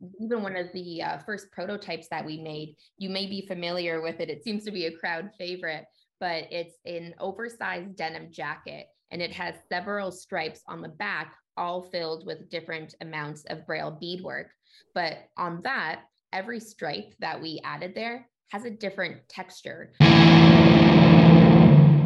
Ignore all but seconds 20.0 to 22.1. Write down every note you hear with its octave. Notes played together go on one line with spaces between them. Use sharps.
D2 E3